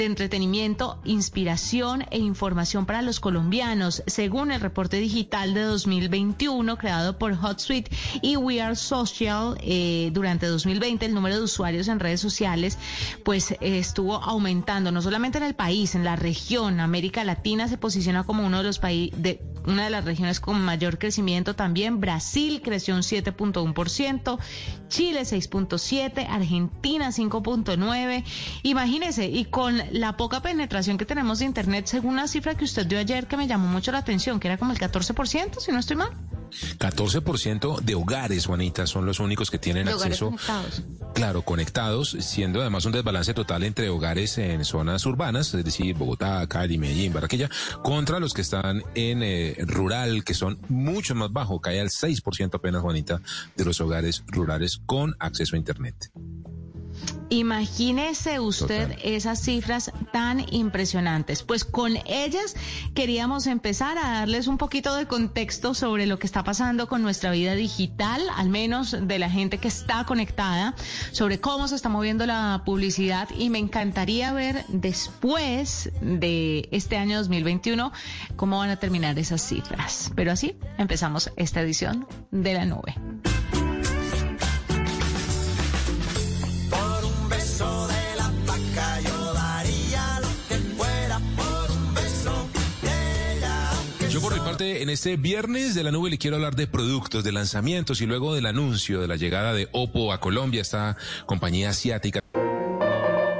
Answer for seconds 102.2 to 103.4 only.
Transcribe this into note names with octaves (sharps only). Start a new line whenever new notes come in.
A#2 A#4 C5
F#3
A2 D5
C#5
F3 C5 D5
D5